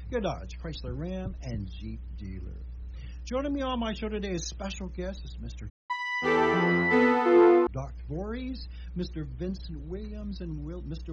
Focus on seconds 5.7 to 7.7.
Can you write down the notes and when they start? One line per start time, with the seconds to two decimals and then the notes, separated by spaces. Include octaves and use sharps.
5.90 B5
6.22 E2 G4 A4
6.52 F2
6.90 B3 A4
7.25 F4